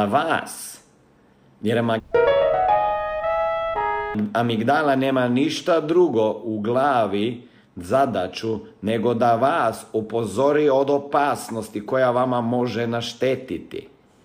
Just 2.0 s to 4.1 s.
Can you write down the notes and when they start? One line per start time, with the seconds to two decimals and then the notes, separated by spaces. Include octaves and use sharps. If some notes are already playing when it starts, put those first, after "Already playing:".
2.14 A#4 E5
2.27 C#5
2.41 D#5
2.54 F#5
2.68 D#5 G#5
3.22 E5
3.76 G#4 A#5